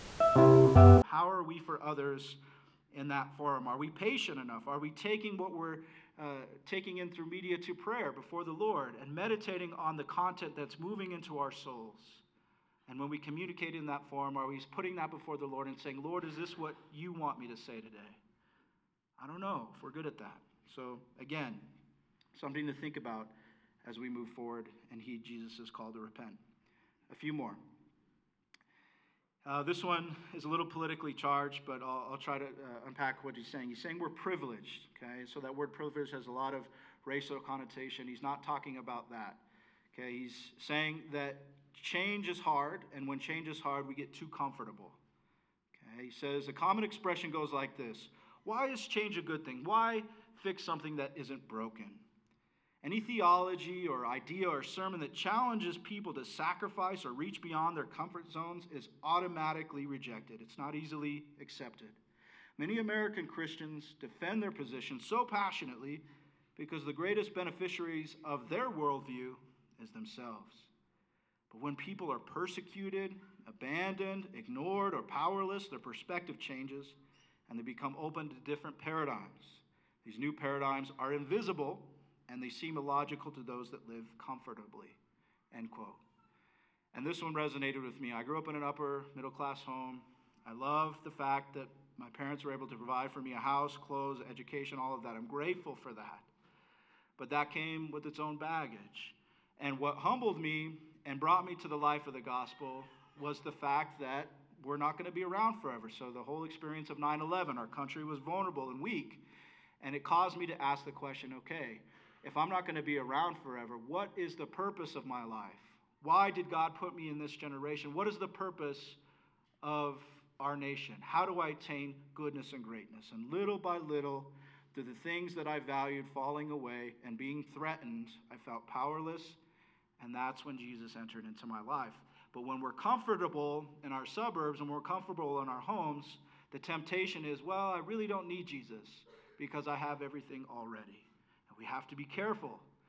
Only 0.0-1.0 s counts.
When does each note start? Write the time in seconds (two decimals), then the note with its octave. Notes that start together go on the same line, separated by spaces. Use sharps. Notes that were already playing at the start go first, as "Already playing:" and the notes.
0.20 E5
0.36 C3 E4
0.75 F#2 B3 G4 E5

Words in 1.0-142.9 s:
How are we for others in that forum? Are we patient enough? Are we taking what we're uh, taking in through media to prayer before the Lord and meditating on the content that's moving into our souls? And when we communicate in that forum, are we putting that before the Lord and saying, Lord, is this what you want me to say today? I don't know if we're good at that. So, again, something to think about as we move forward and heed Jesus' call to repent. A few more. Uh, this one is a little politically charged, but I'll, I'll try to uh, unpack what he's saying. He's saying we're privileged, okay? So that word privilege has a lot of racial connotation. He's not talking about that, okay? He's saying that change is hard, and when change is hard, we get too comfortable. Okay? He says a common expression goes like this Why is change a good thing? Why fix something that isn't broken. Any theology or idea or sermon that challenges people to sacrifice or reach beyond their comfort zones is automatically rejected. It's not easily accepted. Many American Christians defend their position so passionately because the greatest beneficiaries of their worldview is themselves. But when people are persecuted, abandoned, ignored, or powerless, their perspective changes and they become open to different paradigms. These new paradigms are invisible and they seem illogical to those that live comfortably. End quote. And this one resonated with me. I grew up in an upper middle class home. I love the fact that my parents were able to provide for me a house, clothes, education, all of that. I'm grateful for that. But that came with its own baggage. And what humbled me and brought me to the life of the gospel was the fact that we're not going to be around forever. So, the whole experience of 9 11, our country was vulnerable and weak. And it caused me to ask the question okay, if I'm not going to be around forever, what is the purpose of my life? Why did God put me in this generation? What is the purpose of our nation? How do I attain goodness and greatness? And little by little, through the things that I valued falling away and being threatened, I felt powerless, and that's when Jesus entered into my life. But when we're comfortable in our suburbs and we're comfortable in our homes, the temptation is, well, I really don't need Jesus because I have everything already. And we have to be careful.